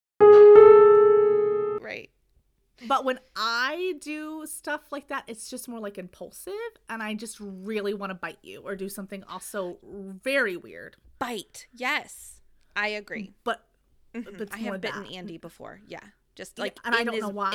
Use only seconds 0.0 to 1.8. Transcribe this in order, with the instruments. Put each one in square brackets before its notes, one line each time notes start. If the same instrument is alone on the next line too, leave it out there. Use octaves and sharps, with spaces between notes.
[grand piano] G#4
A4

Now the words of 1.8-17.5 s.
Right. But when I do stuff like that, it's just more like impulsive, and I just really want to bite you or do something also very weird. Bite. Yes. I agree. But, mm-hmm. but I have bitten that. Andy before. Yeah. Just like and I don't his, know why.